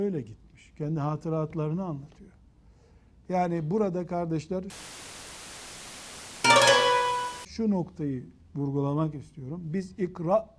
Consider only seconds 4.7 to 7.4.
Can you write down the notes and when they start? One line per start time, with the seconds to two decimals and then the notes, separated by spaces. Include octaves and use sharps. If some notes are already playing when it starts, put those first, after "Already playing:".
6.44 A#4
6.50 D5
6.56 C#5
6.62 G#5
6.67 B4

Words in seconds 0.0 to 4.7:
öyle gitmiş. Kendi hatıratlarını anlatıyor. Yani burada kardeşler